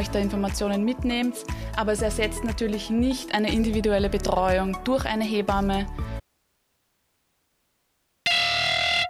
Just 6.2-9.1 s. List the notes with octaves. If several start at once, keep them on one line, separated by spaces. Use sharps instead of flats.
E5 F5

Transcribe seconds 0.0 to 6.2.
euch da Informationen mitnehmt. Aber es ersetzt natürlich nicht eine individuelle Betreuung durch eine Hebamme